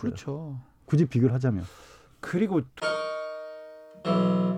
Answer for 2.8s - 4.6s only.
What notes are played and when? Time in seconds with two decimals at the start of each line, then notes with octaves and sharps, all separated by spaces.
2.82 D#4 A#4 C#6
4.05 B1 E3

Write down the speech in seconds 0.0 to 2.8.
그렇죠. 굳이 비교를 하자면. 그리고